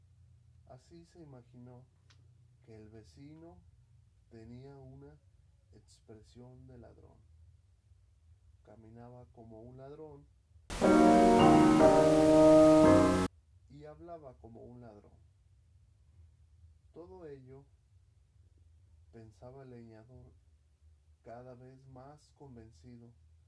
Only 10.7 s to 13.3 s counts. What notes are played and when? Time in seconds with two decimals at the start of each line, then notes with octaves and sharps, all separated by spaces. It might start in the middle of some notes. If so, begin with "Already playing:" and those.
10.81 F#3 G3 A#3 D#4 C#5
11.39 C#2 D#3 F7
11.80 D#3 D4 G4 A#4 D#5
12.84 F#2 C5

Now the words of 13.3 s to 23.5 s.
y hablaba como un ladrón. Todo ello, pensaba el leñador, cada vez más convencido